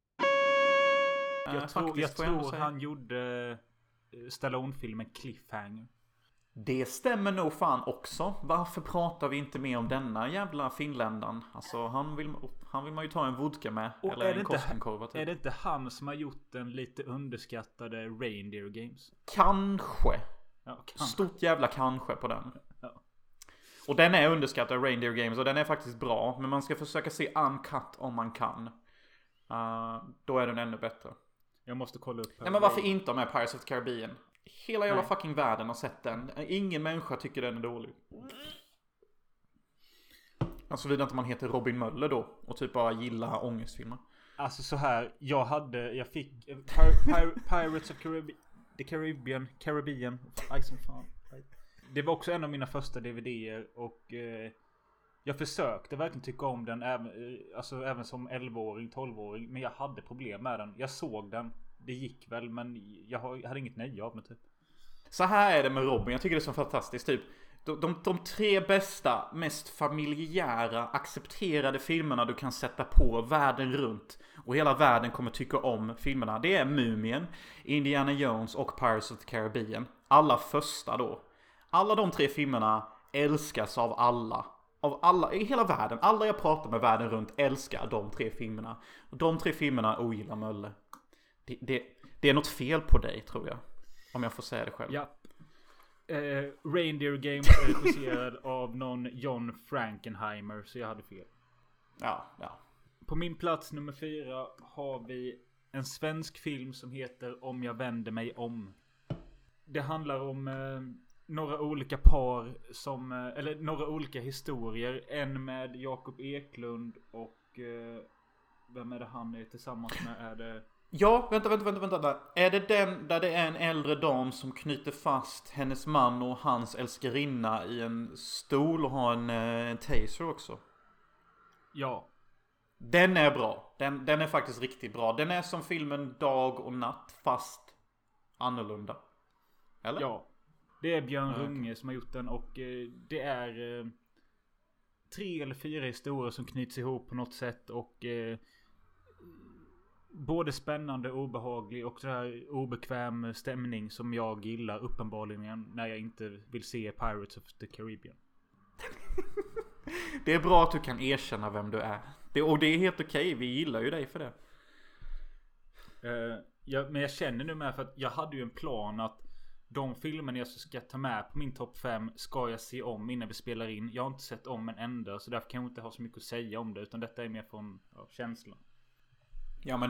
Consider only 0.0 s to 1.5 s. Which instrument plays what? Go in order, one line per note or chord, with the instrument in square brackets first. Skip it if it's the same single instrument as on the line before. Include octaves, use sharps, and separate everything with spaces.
[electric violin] C#5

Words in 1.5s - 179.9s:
jag Eh, tror, jag tror han gjorde eh, Stallone-filmen Cliffhanger. Det stämmer nog fan också. Varför pratar vi inte mer om denna jävla finländaren? Alltså han vill, han vill man ju ta en vodka med. Och eller en Koskenkorva typ. är det inte han som har gjort den lite underskattade Reindeer Games? Kanske. Ja, kan. Stort jävla kanske på den. Ja. Och den är underskattad, Reindeer Games, och den är faktiskt bra. Men man ska försöka se uncut om man kan. Uh, då är den ännu bättre. Jag måste kolla upp. Nej men varför inte med Pirates of the Caribbean? Hela jävla Nej. fucking världen har sett den. Ingen människa tycker den är dålig. Alltså vidare inte man heter Robin Möller då och typ bara gillar ångestfilmer. Alltså så här, jag hade, jag fick Pir- Pir- Pirates of Caribbean, the Caribbean, Caribbean. Som fan. Det var också en av mina första DVDer och eh, jag försökte verkligen tycka om den även, eh, alltså även som 11-åring, 12-åring. Men jag hade problem med den. Jag såg den. Det gick väl men jag hade inget nöje av mig typ. Så här är det med Robin, jag tycker det är så fantastiskt. Typ, de, de, de tre bästa, mest familjära, accepterade filmerna du kan sätta på världen runt. Och hela världen kommer tycka om filmerna. Det är Mumien, Indiana Jones och Pirates of the Caribbean. Alla första då. Alla de tre filmerna älskas av alla. Av alla i hela världen. Alla jag pratar med världen runt älskar de tre filmerna. Och de tre filmerna ogillar Mölle. Det, det, det är något fel på dig tror jag. Om jag får säga det själv. Ja. Eh, Reindeer Games är regisserad av någon John Frankenheimer. Så jag hade fel. Ja, ja. På min plats nummer fyra har vi en svensk film som heter Om jag vänder mig om. Det handlar om eh, några olika par som, eh, eller några olika historier. En med Jakob Eklund och eh, vem är det han är tillsammans med? Är det Ja, vänta, vänta, vänta, vänta. Är det den där det är en äldre dam som knyter fast hennes man och hans älskarinna i en stol och har en eh, taser också? Ja. Den är bra. Den, den är faktiskt riktigt bra. Den är som filmen Dag och Natt fast annorlunda. Eller? Ja. Det är Björn okej. Runge som har gjort den och eh, det är eh, tre eller fyra historier som knyts ihop på något sätt och både spännande och obehaglig och så här obekväm stämning som jag gillar uppenbarligen när jag inte vill se Pirates of the Caribbean. Det är bra att du kan erkänna vem du är. Det, och det är helt okej. Vi gillar ju dig för det. Eh, jag, men jag känner nu med för att jag hade ju en plan att de filmerna jag ska ta med på min topp 5 ska jag se om innan vi spelar in. Jag har inte sett om en enda så därför kan jag inte ha så mycket att säga om det utan detta är mer från ja, känslan. Ja men